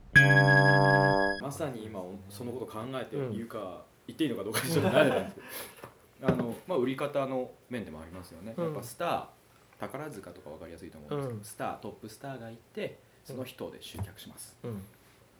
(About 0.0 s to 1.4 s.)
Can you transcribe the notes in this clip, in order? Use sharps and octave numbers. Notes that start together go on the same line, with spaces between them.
G2 C#3 G#6